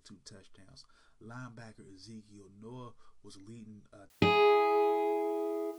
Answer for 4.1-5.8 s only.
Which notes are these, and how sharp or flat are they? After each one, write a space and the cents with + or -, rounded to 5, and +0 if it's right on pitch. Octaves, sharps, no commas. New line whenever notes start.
E4 +5 G#4 +0